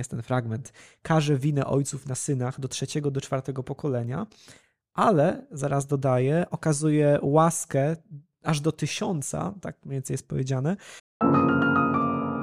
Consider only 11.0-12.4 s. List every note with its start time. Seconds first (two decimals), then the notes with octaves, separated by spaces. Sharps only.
11.21 G1 F#2 C#3 F3 A#3 E6
11.34 D#6
11.48 F6
11.62 F6
11.76 D#6
11.94 D6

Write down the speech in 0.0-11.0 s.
jest ten fragment, karze winę ojców na synach do trzeciego, do czwartego pokolenia, ale zaraz dodaje, okazuje łaskę aż do tysiąca, tak mniej więcej jest powiedziane,